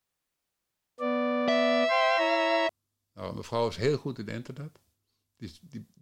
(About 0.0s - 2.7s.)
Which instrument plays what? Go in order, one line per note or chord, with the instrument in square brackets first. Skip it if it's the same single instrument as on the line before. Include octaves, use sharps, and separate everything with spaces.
[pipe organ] B3 D5
[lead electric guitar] E5
[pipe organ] C5 G5 C6
E4 C#5 A#5